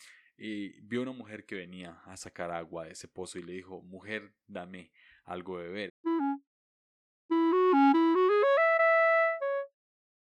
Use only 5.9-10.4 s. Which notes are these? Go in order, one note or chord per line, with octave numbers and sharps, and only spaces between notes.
E4
C#4
E4
F#4
C#4
E4
F#4
G#4
C#5
E5
E5
C#5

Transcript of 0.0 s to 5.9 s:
y vio una mujer que venía a sacar agua de ese pozo y le dijo, mujer, dame algo de beber.